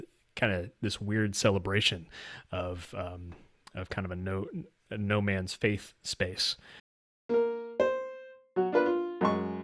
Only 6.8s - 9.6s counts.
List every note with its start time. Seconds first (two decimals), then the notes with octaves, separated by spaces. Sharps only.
7.29 A#3 A#4
7.80 C5
8.56 F#3 F#4
8.72 D4 F4 B4
8.86 F4
9.21 F#2 G#3 C#6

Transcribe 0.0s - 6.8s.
kind of this weird celebration of um, of kind of a no a no man's faith space.